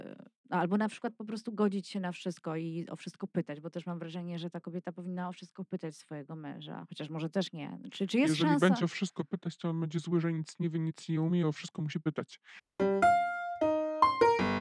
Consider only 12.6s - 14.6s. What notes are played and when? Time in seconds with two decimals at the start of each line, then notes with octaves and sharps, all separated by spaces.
12.80 G3
13.02 F5
13.61 D#4
14.02 C6
14.21 A#4
14.39 G1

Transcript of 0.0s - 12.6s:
Albo na przykład po prostu godzić się na wszystko i o wszystko pytać, bo też mam wrażenie, że ta kobieta powinna o wszystko pytać swojego męża, chociaż może też nie. Czy, czy jest Jeżeli szansa? będzie o wszystko pytać, to on będzie zły, że nic nie wie, nic nie umie, o wszystko musi pytać.